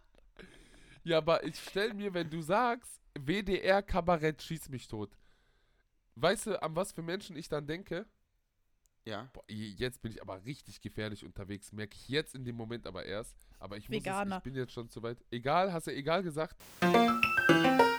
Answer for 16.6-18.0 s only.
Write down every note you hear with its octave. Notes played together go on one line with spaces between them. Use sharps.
F3
A#3
E6
E7
G6
E3
C4
A#4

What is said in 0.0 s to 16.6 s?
Ja, aber ich stell mir, wenn du sagst, WDR Kabarett schieß mich tot. Weißt du, an was für Menschen ich dann denke? Ja. Boah, je- jetzt bin ich aber richtig gefährlich unterwegs, merke ich jetzt in dem Moment aber erst. Aber ich muss es, Veganer. ich bin jetzt schon zu weit. Egal, hast du egal gesagt?